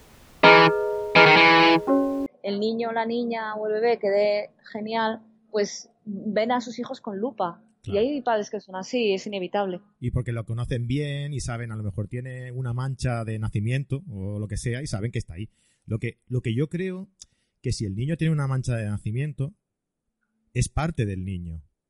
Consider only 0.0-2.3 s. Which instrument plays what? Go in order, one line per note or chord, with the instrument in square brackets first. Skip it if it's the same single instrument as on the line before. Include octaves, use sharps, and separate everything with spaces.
[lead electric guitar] E3 [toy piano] G#4 B4 D#5 A#5
[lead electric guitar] E3 [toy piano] G#4 B4 D#5 A#5
[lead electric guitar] D#3
E3
[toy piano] C#4 F#4 C#5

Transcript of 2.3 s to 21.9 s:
el niño la niña o el bebé quede genial, pues ven a sus hijos con lupa. Y hay padres que son así, es inevitable. Y porque lo conocen bien y saben, a lo mejor tiene una mancha de nacimiento o lo que sea y saben que está ahí. Lo que, lo que yo creo que si el niño tiene una mancha de nacimiento, es parte del niño